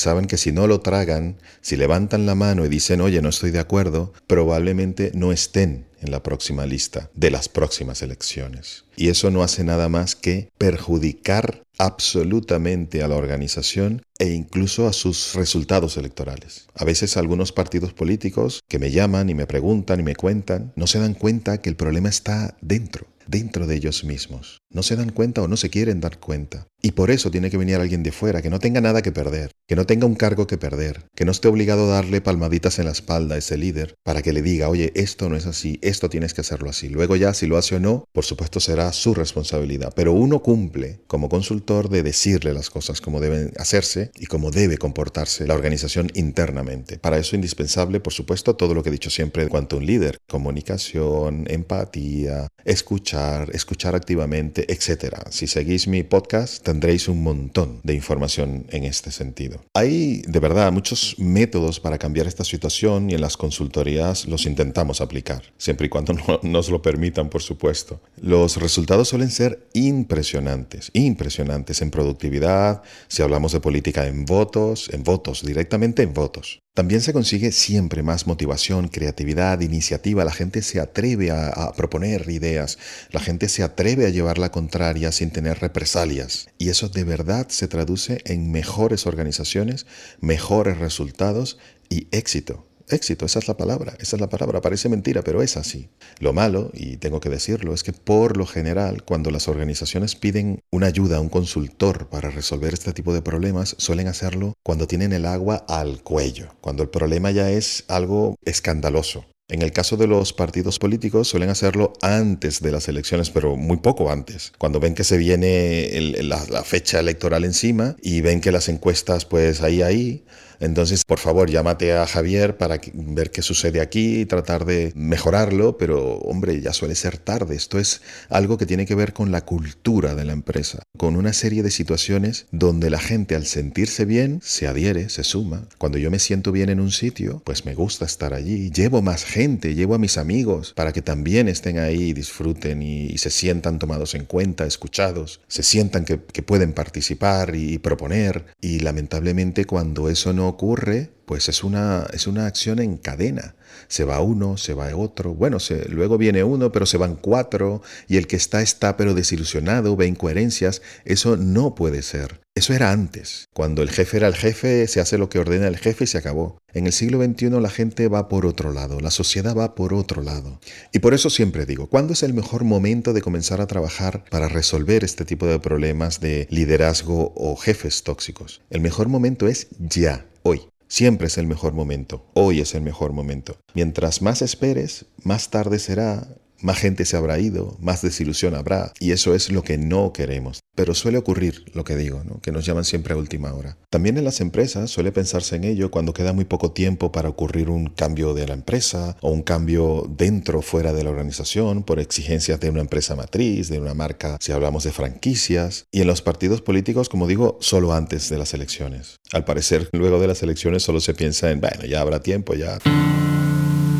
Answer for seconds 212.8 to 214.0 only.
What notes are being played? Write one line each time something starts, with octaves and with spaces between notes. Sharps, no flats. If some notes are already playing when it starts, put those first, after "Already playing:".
F2 D3